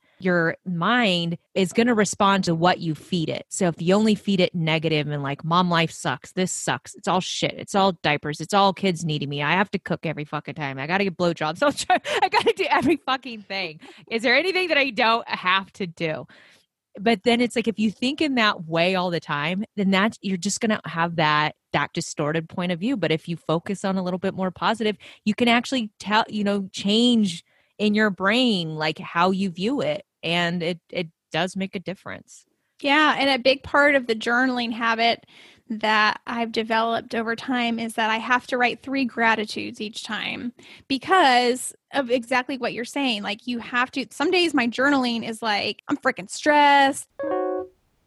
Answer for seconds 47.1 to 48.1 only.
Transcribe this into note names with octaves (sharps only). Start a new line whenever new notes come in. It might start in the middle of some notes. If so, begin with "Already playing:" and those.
D#4 F#4 C5 C#5